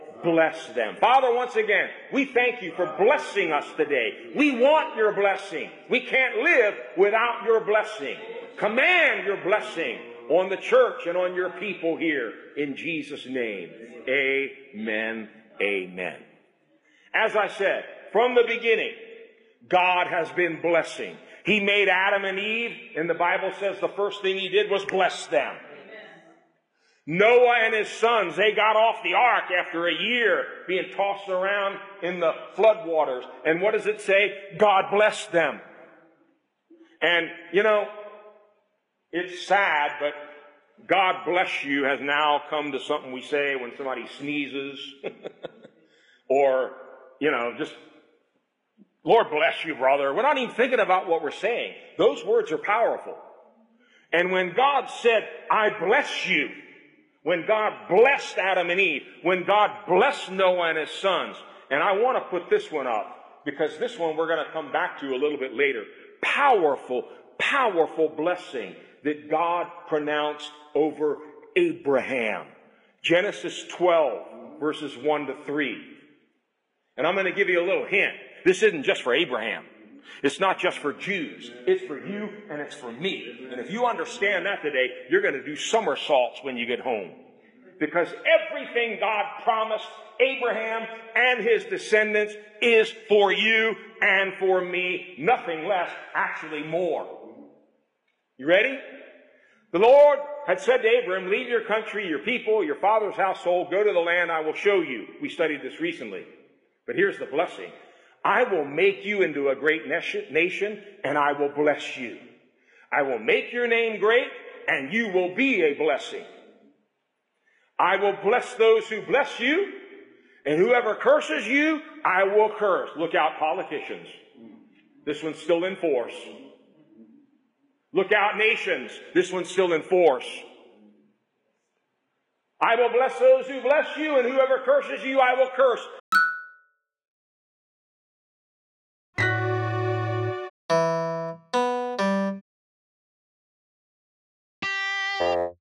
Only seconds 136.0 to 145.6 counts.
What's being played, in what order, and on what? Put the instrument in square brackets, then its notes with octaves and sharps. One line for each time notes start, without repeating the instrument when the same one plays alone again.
[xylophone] E6 F#6
[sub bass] A2 [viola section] F#4 D5 [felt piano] F#6 A#6 B6
[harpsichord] E3
B3
G3
[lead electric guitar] G4
[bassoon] F2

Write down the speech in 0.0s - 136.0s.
bless them. Father, once again, we thank you for blessing us today. We want your blessing. We can't live without your blessing. Command your blessing on the church and on your people here in Jesus' name. Amen. Amen. As I said, from the beginning, God has been blessing. He made Adam and Eve, and the Bible says the first thing he did was bless them. Noah and his sons, they got off the ark after a year being tossed around in the floodwaters. And what does it say? God blessed them. And, you know, it's sad, but God bless you has now come to something we say when somebody sneezes or, you know, just, Lord bless you, brother. We're not even thinking about what we're saying. Those words are powerful. And when God said, I bless you, when God blessed Adam and Eve, when God blessed Noah and his sons, and I want to put this one up because this one we're going to come back to a little bit later. Powerful, powerful blessing that God pronounced over Abraham. Genesis 12 verses 1 to 3. And I'm going to give you a little hint. This isn't just for Abraham. It's not just for Jews. It's for you and it's for me. And if you understand that today, you're going to do somersaults when you get home. Because everything God promised Abraham and his descendants is for you and for me. Nothing less, actually more. You ready? The Lord had said to Abraham, leave your country, your people, your father's household, go to the land I will show you. We studied this recently. But here's the blessing. I will make you into a great nation and I will bless you. I will make your name great and you will be a blessing. I will bless those who bless you and whoever curses you, I will curse. Look out politicians. This one's still in force. Look out nations. This one's still in force. I will bless those who bless you and whoever curses you, I will curse.